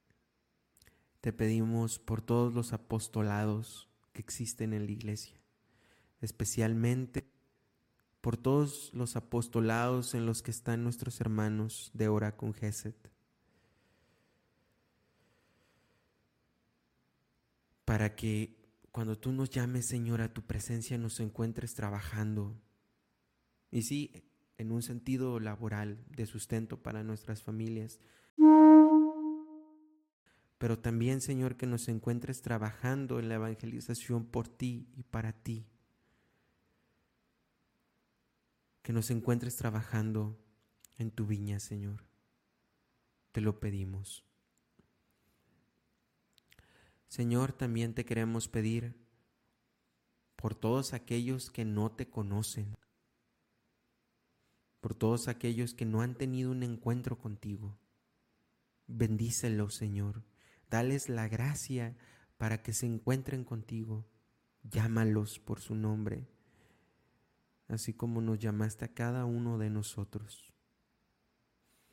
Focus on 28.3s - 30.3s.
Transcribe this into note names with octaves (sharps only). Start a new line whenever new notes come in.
D#4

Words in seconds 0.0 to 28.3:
te pedimos por todos los apostolados que existen en la iglesia, especialmente por todos los apostolados en los que están nuestros hermanos de Hora con Geset, para que cuando tú nos llames, Señor, a tu presencia nos encuentres trabajando. Y sí, en un sentido laboral, de sustento para nuestras familias,